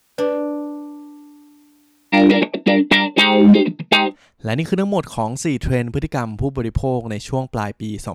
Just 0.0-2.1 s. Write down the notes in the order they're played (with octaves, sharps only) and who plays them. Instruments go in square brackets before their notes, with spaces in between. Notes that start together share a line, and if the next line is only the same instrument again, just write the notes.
[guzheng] D4 [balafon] B4 D5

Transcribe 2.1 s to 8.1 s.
และนี่คือทั้งหมดของ 4 เทรนด์พฤติกรรมผู้บริโภคในช่วงปลายปี